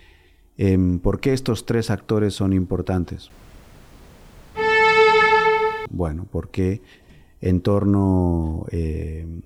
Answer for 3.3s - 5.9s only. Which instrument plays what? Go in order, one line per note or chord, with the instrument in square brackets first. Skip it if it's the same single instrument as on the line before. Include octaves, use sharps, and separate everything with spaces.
[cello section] A4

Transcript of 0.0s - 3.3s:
Em, ¿Por qué estos tres actores son importantes?